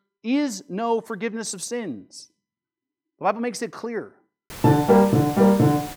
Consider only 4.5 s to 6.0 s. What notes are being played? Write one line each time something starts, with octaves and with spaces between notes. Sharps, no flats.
D3 A5
G3 A#3
D3
G3 A#3
D3